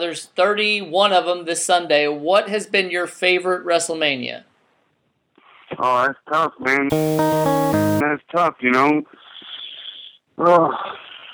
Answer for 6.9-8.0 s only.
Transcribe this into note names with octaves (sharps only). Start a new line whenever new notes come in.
D#3
D#4
D#3
C#4
G#2 D#4